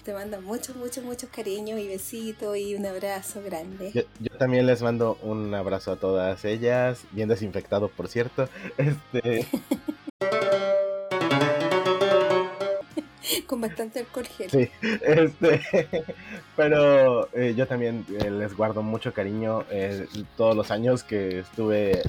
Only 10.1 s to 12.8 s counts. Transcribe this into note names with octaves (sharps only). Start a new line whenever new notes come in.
G3
A3
G3
G3
F#3
E3
C#3
D3
E3
F#3
F#3
G3
F#3
E3
F#3
G3